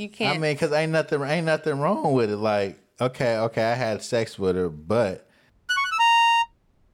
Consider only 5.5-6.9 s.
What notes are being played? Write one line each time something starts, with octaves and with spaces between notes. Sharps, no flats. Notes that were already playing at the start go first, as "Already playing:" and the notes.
F#6
C#6
F#6
E6
A#5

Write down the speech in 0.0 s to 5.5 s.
You can't. I mean, cause ain't nothing ain't nothing wrong with it. Like, okay, okay, I had sex with her, but